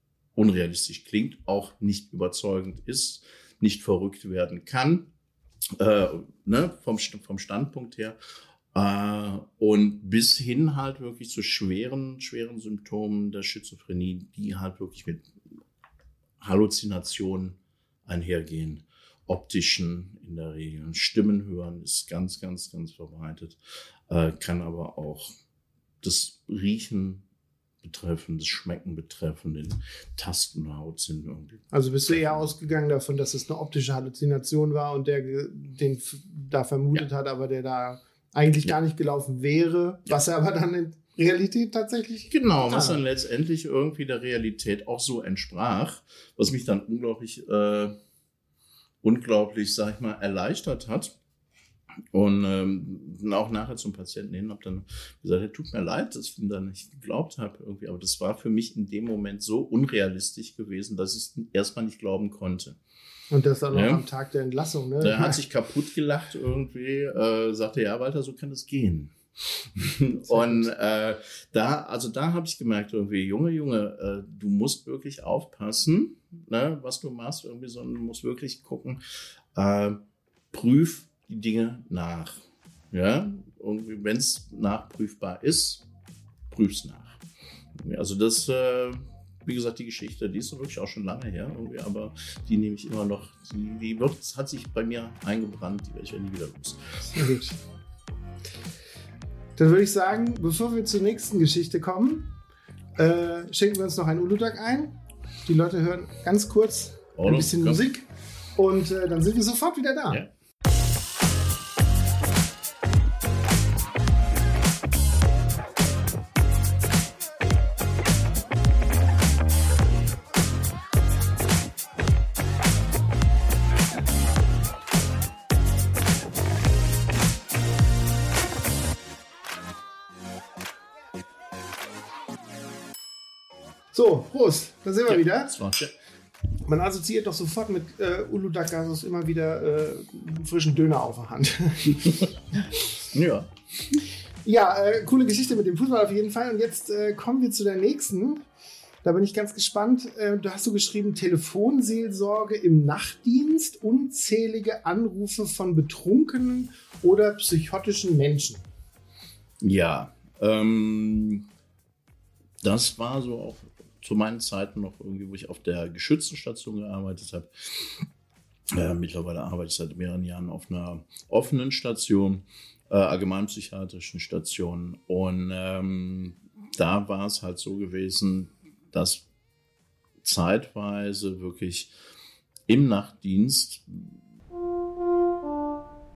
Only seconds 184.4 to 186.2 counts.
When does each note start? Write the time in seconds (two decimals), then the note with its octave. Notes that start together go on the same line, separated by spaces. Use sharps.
184.52 F4
184.97 F4
185.43 D4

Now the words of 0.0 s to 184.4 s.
unrealistisch klingt, auch nicht überzeugend ist, nicht verrückt werden kann, äh, ne, vom, vom Standpunkt her. Äh, und bis hin halt wirklich zu schweren, schweren Symptomen der Schizophrenie, die halt wirklich mit Halluzinationen einhergehen. Optischen in der Regel. Stimmen hören ist ganz, ganz, ganz verbreitet. Äh, kann aber auch das Riechen betreffen, das Schmecken betreffen, den Tasten, Hautsinn irgendwie. Also bist du eher ausgegangen davon, dass es eine optische Halluzination war und der den da vermutet hat, aber der da eigentlich Ja. gar nicht gelaufen wäre, was er aber dann Realität tatsächlich. Genau, was Ah. dann letztendlich irgendwie der Realität auch so entsprach, was mich dann unglaublich, äh, unglaublich, sag ich mal, erleichtert hat. Und ähm, auch nachher zum Patienten hin, habe dann gesagt, ja, tut mir leid, dass ich ihm da nicht geglaubt habe irgendwie, aber das war für mich in dem Moment so unrealistisch gewesen, dass ich es erstmal nicht glauben konnte. Und das dann Ja. am Tag der Entlassung, ne? Der hat sich kaputt gelacht irgendwie, äh, sagte, ja, Walter, so kann es gehen. und äh, da, also da habe ich gemerkt, irgendwie, Junge, Junge, äh, du musst wirklich aufpassen, ne, was du machst, irgendwie, sondern du musst wirklich gucken, äh, prüf die Dinge nach. Ja, irgendwie, wenn es nachprüfbar ist, prüf's nach. Also das, äh, wie gesagt, die Geschichte, die ist wirklich auch schon lange her, irgendwie, aber die nehme ich immer noch, die, die wird, hat sich bei mir eingebrannt, die werde ich ja nie wieder los. Sehr gut. Dann würde ich sagen, bevor wir zur nächsten Geschichte kommen, äh, schenken wir uns noch einen Uludag ein. Die Leute hören ganz kurz ein bisschen Musik. Und äh, dann sind wir sofort wieder da. Ja. So, Prost, da sind wir ja, wieder. Das war's, ja. Man assoziiert doch sofort mit äh, Ulu immer wieder äh, einen frischen Döner auf der Hand. ja. Ja, äh, coole Geschichte mit dem Fußball auf jeden Fall. Und jetzt äh, kommen wir zu der nächsten. Da bin ich ganz gespannt. Äh, du hast so geschrieben, Telefonseelsorge im Nachtdienst, unzählige Anrufe von betrunkenen oder psychotischen Menschen. Ja, ähm, das war so auch zu meinen Zeiten noch irgendwie, wo ich auf der Geschützenstation gearbeitet habe. Äh, mittlerweile arbeite ich seit mehreren Jahren auf einer offenen Station, äh, allgemeinpsychiatrischen Station. Und ähm, da war es halt so gewesen, dass zeitweise wirklich im Nachtdienst